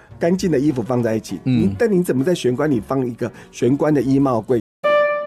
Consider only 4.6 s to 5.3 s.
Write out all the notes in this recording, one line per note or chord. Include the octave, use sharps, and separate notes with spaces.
D5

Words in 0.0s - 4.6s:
干净的衣服放在一起，嗯，但你怎么在玄关里放一个玄关的衣帽柜？